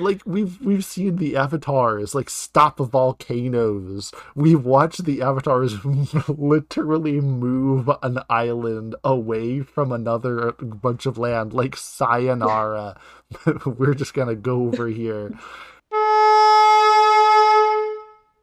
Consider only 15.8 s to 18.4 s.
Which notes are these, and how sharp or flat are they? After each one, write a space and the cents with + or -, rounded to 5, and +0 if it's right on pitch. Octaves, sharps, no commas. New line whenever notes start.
A4 -45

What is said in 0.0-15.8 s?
like we've we've seen the avatars like stop volcanoes. We've watched the avatars literally move an island away from another bunch of land, like sayonara. We're just gonna go over here.